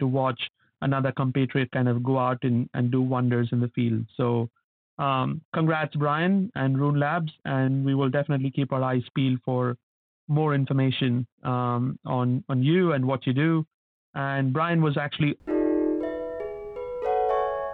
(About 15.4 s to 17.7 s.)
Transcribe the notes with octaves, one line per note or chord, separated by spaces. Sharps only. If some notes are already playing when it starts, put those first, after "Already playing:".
D#4 F4 G4 A4 D5
B4 E5
G#4
B4
A4 B4 C#5 F#5
C#5 E5 G#5 C#6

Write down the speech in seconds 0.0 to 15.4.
to watch another compatriot kind of go out and, and do wonders in the field. So, um, congrats, Brian and Rune Labs, and we will definitely keep our eyes peeled for more information um, on on you and what you do. And Brian was actually